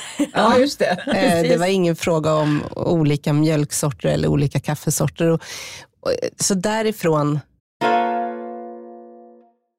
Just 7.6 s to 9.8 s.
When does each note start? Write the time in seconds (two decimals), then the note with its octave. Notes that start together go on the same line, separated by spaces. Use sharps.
7.81 A#3 F4 A4 B4 C#5 F5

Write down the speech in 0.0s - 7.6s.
ja just det. Eh, det var ingen fråga om olika mjölksorter eller olika kaffesorter. Så därifrån